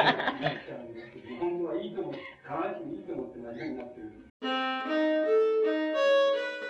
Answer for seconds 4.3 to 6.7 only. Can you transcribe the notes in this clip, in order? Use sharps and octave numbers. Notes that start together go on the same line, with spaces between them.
C4
D#4
A4
D#4
C#5
B4